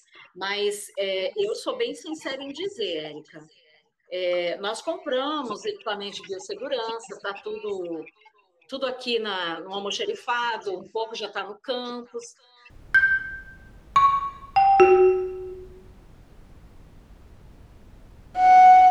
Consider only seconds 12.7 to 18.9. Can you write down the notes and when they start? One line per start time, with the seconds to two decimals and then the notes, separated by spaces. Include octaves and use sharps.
12.94 G6
13.96 C#6
14.56 G5
14.80 F#4
18.37 F#5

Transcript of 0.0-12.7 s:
Mas é, eu sou bem sincera em dizer, Érica, é, nós compramos equipamento de biossegurança, está tudo, tudo aqui na, no almoxerifado, um pouco já está no campus,